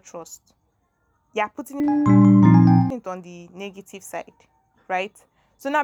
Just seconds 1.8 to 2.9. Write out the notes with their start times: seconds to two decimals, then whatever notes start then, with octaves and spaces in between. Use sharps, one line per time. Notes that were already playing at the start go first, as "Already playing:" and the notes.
Already playing: D4
1.88 G#5
2.06 A#2 G3 D4 C6
2.25 C6
2.43 A#2 F3 C4 D#4 A#5
2.54 G#5
2.67 G5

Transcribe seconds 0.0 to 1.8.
trust you're putting